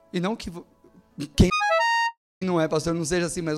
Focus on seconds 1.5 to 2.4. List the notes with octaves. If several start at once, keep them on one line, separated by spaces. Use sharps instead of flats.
D#6
G#5
E5
A#5